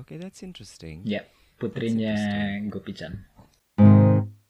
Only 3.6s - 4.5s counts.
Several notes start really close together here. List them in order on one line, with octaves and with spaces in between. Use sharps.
G#2 C3 D#3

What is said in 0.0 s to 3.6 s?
Oke, that's interesting. Ya, putrinya That's Gopichan.